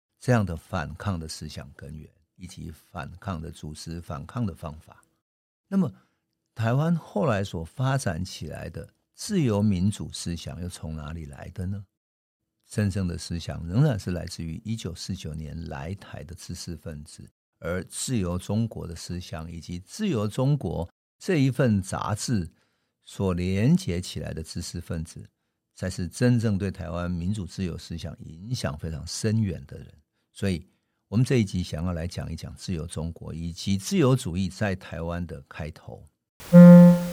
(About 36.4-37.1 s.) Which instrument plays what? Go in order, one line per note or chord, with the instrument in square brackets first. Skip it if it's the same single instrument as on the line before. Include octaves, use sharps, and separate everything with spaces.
[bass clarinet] F3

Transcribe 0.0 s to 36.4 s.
这样的反抗的思想根源，以及反抗的组织、反抗的方法。那么，台湾后来所发展起来的自由民主思想又从哪里来的呢？真正的思想仍然是来自于一九四九年来台的知识分子，而自由中国的思想以及自由中国这一份杂志所连接起来的知识分子，才是真正对台湾民主自由思想影响非常深远的人。所以，我们这一集想要来讲一讲自由中国以及自由主义在台湾的开头。